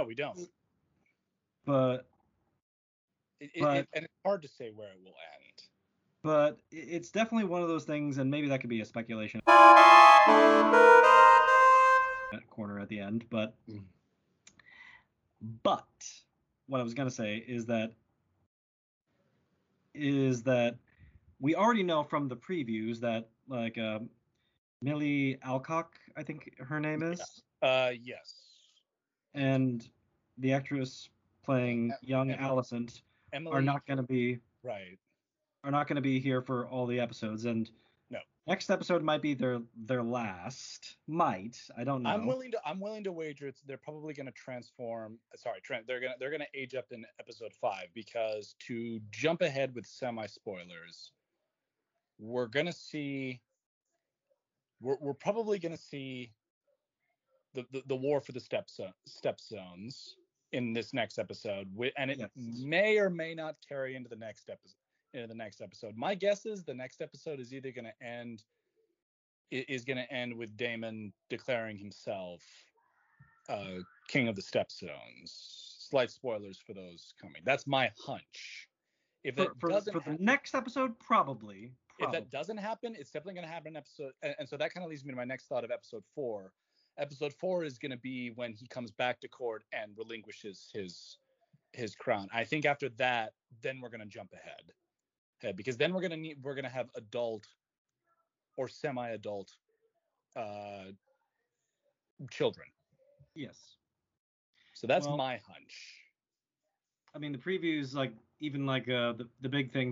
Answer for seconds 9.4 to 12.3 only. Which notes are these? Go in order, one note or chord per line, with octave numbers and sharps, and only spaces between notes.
E4 F4 D5 G#5
D#5 E5 G#5 A5 C6 C#6
A3 D4 E4
A#4 B4
C5 D#5 A#5
C5